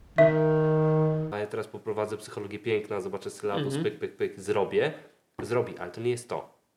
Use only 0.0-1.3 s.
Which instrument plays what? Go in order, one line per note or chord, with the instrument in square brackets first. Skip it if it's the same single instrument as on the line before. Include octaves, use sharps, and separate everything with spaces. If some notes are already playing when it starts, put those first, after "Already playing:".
[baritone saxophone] D#3 [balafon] E5